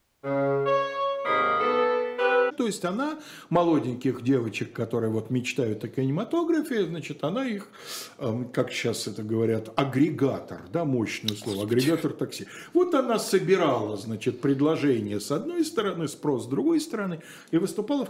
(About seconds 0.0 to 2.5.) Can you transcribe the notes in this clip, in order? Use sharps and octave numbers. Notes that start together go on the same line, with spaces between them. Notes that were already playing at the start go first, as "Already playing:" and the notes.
C#3
C#5
G#2 C3 D#3 A#3 D#5 B5
B3 A4
C4 G4 A4 B4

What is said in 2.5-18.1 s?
То есть она молоденьких девочек, которые вот мечтают о кинематографе, значит, она их, эм, как сейчас это говорят, агрегатор, да, мощное слово, агрегатор такси. Вот она собирала, значит, предложение с одной стороны, спрос с другой стороны, и выступала в